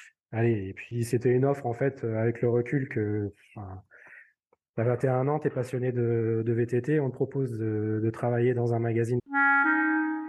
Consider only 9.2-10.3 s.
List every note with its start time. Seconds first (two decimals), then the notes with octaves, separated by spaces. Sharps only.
9.29 C#4
9.64 D#4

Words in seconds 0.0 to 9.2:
Allez, et puis c'était une offre en fait euh, avec le recul que enfin, t'as 21 ans, t'es passionné de, de, VTT, on te propose de, travailler dans un magazine